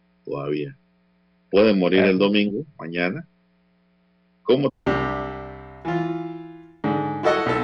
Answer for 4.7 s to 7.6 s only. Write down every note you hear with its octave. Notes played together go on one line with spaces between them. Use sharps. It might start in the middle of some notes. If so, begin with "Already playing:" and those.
C2 C3 D4 G4
E3 F4
G#2 D3
E4 F#4 A4 D#5 F#5
B1 A4